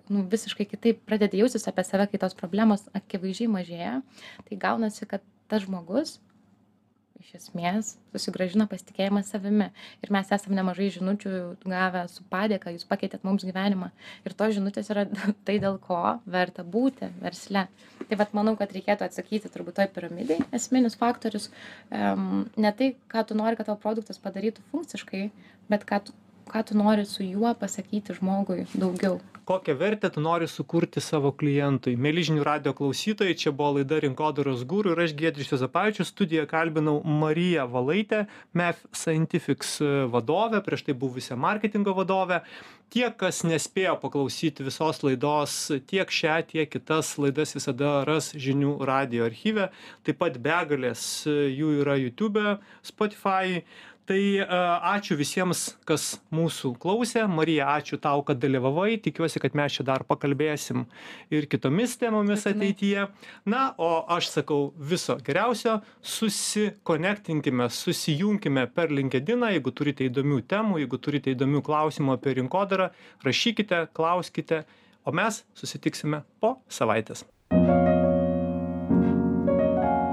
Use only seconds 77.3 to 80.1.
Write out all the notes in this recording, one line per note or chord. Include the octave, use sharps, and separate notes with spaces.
F2 F3 B3 D#5
C#5 F5
D#5
C#5
F2 C#3 F#3 A#3
C#5
D#5
F#5
F5 G#5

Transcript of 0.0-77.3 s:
nu visiškai kitaip pradedi jaustis apie save kai tos problemos akivaizdžiai mažėja tai gaunasi kad tas žmogus iš esmės susigrąžina pasitikėjimą savimi. Ir mes esam nemažai žinučių gavę su padėka jūs pakeitėt mums gyvenimą. Ir tos žinutės yra tai dėl ko verta būti versle. Tai vat manau kad reikėtų atsakyti turbūt toj piramidėj esminis faktorius em ne tai ką tu nori kad tavo produktas padarytų funkciškai bet ką tu ką tu nori su juo pasakyti žmogui daugiau. Kokią vertę tu nori sukurti savo klientui? Mieli žinių radijo klausytojai čia buvo laida rinkodaros guru ir aš giedrius juozapavičius. Studijoje kalbinau mariją valaitę mef scientifics vadovę prieš tai buvusią marketingo vadovę. Tie kas nespėjo paklausyti visos laidos tiek šią tiek kitas laidas visada ras žinių radijo archyve. Taip pat begalės jų yra jutube spotifajuj tai ačiū visiems kas mūsų klausė. Marija ačiū tau kad dalyvavai. Tikiuosi kad mes čia dar pakalbėsim ir kitomis temomis ateityje. Na o aš sakau viso geriausio. Susikonektinkime susijunkime per linkediną jeigu turite įdomių temų jeigu turite įdomių klausimų apie rinkodarą rašykite klauskite o mes susitiksime po savaitės